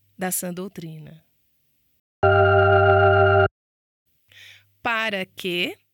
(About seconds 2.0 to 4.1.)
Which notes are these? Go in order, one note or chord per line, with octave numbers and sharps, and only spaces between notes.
G2 G4 D#5 F5 G5 F6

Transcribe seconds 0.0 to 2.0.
da sã doutrina.